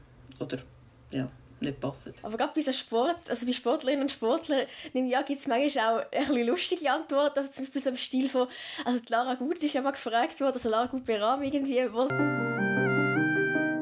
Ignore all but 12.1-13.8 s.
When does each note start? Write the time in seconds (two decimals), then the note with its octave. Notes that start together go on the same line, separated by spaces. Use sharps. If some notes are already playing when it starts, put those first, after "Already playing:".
Already playing: C3 F5
12.19 D4
12.38 A#3
12.58 G3 G5
12.77 C3
12.87 F5
12.97 D4
13.16 D#3 G5
13.36 G4
13.55 D#4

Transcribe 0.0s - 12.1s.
Oder, ja nicht passen. Aber gerade bei so Sport, also bei Sportlerinnen und Sportlern, ja, gibt es manchmal auch ein bisschen lustige Antworten. Also zum Beispiel so im Stil von, also die Lara Gut ist ja mal gefragt worden, also Lara Gut Beram irgendwie, wo